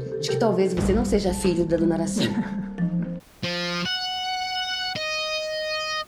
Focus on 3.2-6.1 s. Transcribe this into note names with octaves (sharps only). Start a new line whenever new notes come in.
F3
F#5
D#5